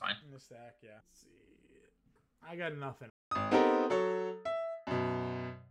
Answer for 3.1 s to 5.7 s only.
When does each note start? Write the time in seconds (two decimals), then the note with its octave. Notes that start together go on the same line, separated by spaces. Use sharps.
3.31 G#1 D#6
3.51 B3 C4 D#4 G4 A4 A#4
3.90 F#3 A4 C#5
4.45 E5
4.87 F#2 B2